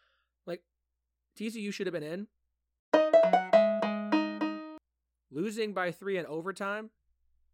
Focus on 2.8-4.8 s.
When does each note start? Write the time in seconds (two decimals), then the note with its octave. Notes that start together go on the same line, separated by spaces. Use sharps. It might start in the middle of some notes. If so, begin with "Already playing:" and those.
2.93 D#4 D#5
3.13 E5
3.23 F#3
3.33 F#5
3.53 G#3 E5
3.82 G#3
4.12 D#4
4.41 D#4